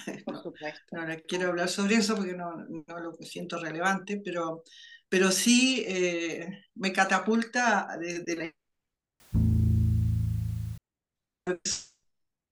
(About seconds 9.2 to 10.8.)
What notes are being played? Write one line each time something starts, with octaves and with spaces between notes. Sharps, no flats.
A1 E2 A2